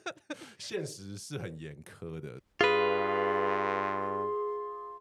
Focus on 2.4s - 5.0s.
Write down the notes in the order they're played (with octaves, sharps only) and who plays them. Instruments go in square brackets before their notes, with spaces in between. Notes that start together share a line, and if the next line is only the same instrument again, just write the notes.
[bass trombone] G2 [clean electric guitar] F4 B4 [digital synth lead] G#4 [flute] C6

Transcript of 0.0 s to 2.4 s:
现实是很严苛的。